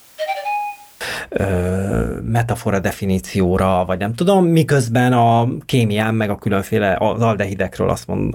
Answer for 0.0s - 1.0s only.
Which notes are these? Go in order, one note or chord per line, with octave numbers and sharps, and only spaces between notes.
D#5
G5
D5
G#5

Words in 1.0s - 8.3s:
ö, metafora definícióra, vagy nem tudom, miközben a kémián, meg a különféle az aldehidekről azt, mond,